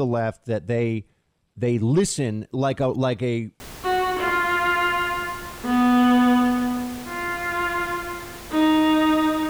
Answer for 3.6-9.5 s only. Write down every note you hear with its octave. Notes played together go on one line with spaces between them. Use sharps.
F#4
F4
B3
F4
D#4